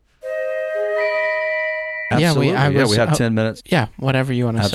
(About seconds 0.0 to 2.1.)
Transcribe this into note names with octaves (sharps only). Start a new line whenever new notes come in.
C5 D#5
G#4
B5 A#6 B6 D7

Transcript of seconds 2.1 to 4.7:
Yeah, we- Absolutely. I yeah, we have ten minutes. Yeah, whatever you want to say.